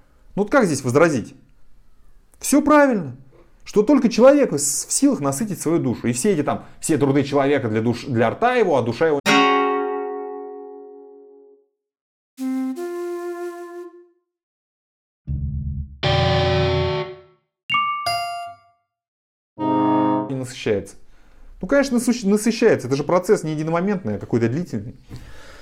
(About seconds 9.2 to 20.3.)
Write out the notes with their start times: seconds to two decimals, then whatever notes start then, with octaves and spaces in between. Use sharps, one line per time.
9.26 C#4 F#4 G#4 G5 G#5 A#5
12.38 C4
12.76 F4
15.27 D#1 C#2 D4
16.04 F2 B2 D3 F#4 D5 G5
17.70 D6 C#7 F7
18.07 F5
19.59 G#2 C3 D#4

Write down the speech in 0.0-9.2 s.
Ну вот как здесь возразить? Все правильно. Что только человек в силах насытить свою душу. И все эти там, все труды человека для, душ, для рта его, а душа его